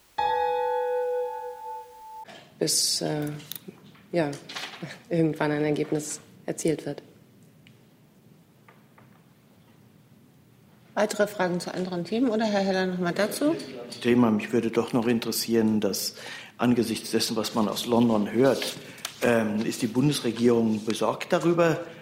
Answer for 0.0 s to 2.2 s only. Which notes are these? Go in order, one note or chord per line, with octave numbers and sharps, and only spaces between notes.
B4 G#5 A5